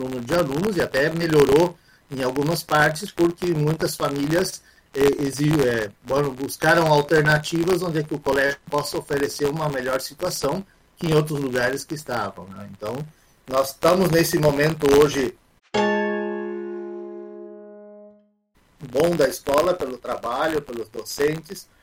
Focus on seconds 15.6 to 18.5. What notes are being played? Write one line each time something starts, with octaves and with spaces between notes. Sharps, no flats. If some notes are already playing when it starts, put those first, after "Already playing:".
G#3 F4 C#5 G#5 A5